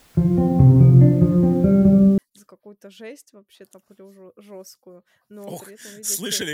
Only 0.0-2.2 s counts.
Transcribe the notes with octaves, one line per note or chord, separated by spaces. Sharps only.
F3
C4
C3
F3
D4
F3
C4
G3
G3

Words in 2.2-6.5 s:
за какую-то жесть вообще топлю жесткую, но Ох, при этом, видите, слышали